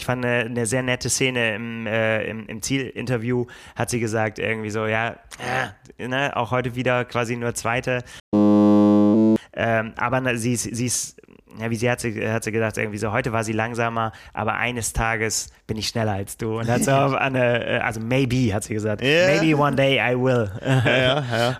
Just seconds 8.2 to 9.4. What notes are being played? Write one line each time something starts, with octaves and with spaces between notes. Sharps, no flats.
G#2
A2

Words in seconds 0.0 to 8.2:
Ich fand eine, eine sehr nette Szene im, äh, im, im Zielinterview, hat sie gesagt, irgendwie so, ja, äh, ne, auch heute wieder quasi nur Zweite,